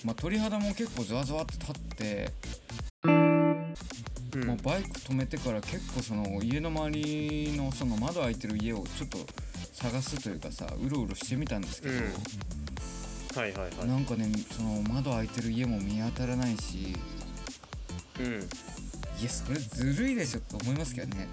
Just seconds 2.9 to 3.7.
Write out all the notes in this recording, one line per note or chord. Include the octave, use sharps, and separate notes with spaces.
E3 D4